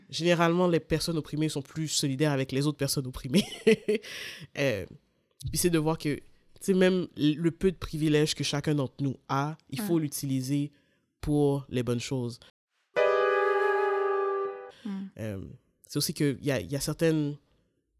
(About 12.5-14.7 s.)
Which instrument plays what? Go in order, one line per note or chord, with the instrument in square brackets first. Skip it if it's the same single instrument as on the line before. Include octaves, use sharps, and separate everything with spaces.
[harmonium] G4 [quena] G#4 [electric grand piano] B4 D5 D#5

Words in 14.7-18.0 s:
Mm. Euh, c'est aussi qu'il y a, y a certaines...